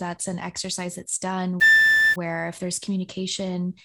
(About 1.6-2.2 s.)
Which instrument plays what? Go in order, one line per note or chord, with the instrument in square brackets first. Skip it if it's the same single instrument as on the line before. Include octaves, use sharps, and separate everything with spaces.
[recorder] A6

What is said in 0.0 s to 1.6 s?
that's an exercise that's done